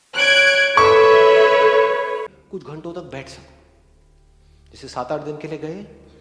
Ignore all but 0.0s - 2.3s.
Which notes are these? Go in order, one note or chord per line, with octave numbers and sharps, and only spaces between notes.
C#5 F#6 G#6 D7
A4 B4 C#5 E5 C#6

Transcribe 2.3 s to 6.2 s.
कुछ घंटों तक बैठ सको। जैसे सात आठ दिन के लिए गए